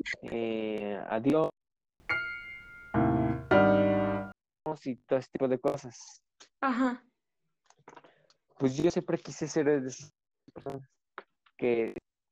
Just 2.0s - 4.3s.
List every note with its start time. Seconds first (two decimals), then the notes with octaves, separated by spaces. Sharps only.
2.09 F6 C7 C#7
2.94 D#2 A2 C3
3.51 G#1 G3 D4 D#4 F#5 F6